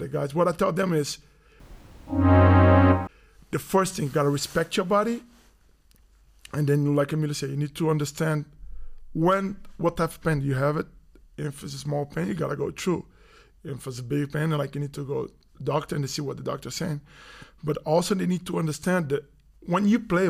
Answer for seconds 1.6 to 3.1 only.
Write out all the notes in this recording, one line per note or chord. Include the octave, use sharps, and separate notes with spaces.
F#2 C4 C#4 D#4